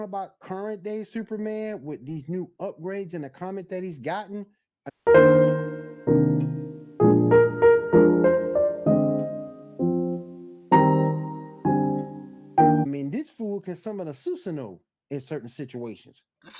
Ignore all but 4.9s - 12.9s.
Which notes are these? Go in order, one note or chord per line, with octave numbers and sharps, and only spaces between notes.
A#4
D#3 A#3 D4 C5
C3 D#3 A#3 D4 A#4
A#2 F3 G#3 D4 G#4
A#4
A#4
F3 G#3 D4 A#4
C5
D5
D3 G#3 C4 D#5
F3 C4
D#3 G3 C4 A#5
D3 G3 C4 G#5
D#3 A#3 D4 G5